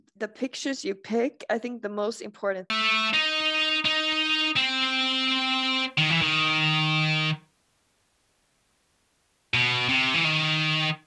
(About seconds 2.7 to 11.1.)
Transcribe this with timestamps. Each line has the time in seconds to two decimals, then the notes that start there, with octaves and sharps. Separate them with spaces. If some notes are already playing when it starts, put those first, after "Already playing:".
Already playing: A3
3.14 D#4
3.85 D#4
4.56 C4
5.98 D#3
6.10 E3
6.21 D#3
9.54 B2
9.89 C3
10.14 E3
10.24 D#3